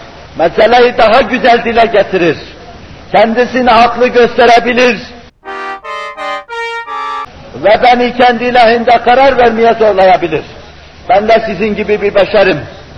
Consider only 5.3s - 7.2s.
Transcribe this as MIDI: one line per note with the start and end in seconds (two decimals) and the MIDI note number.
5.45 5.73 59
5.45 5.73 63
5.45 5.73 65
5.45 5.73 67
5.84 6.09 56
5.84 6.09 69
5.84 6.09 74
5.84 6.09 75
5.84 6.09 84
6.16 6.36 56
6.16 6.36 62
6.16 6.36 74
6.16 6.36 75
6.16 6.36 79
6.16 6.36 84
6.49 6.79 70
6.86 7.23 61
6.86 7.23 68
6.86 7.23 69
6.86 7.23 82
6.86 7.23 86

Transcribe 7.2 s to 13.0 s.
ve beni kendi ilahinde karar vermeye zorlayabilir. Ben de sizin gibi bir beşerim.